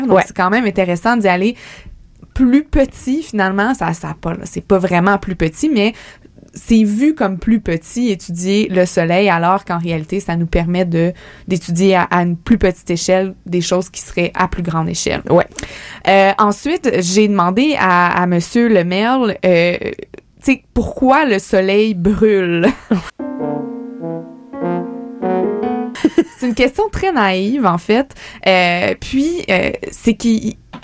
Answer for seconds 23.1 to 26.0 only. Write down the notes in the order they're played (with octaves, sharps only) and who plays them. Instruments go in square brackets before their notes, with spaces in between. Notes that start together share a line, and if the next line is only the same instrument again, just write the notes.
[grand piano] C4 D4
[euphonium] D3 [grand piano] A#3 C4
[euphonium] E3
[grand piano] C#4
[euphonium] F3 [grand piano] A#3 C4
[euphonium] F#3 [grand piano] A3 B3
[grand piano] G#3 A#3
A3 B3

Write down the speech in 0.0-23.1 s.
Donc, ouais. c'est quand même intéressant d'y aller plus petit, finalement. Ça, ça pas, c'est pas vraiment plus petit, mais c'est vu comme plus petit étudier le soleil alors qu'en réalité ça nous permet de d'étudier à, à, une plus petite échelle des choses qui seraient à plus grande échelle. Ouais. Euh, ensuite, j'ai demandé à, à monsieur Lemerle euh, sais, pourquoi le soleil brûle?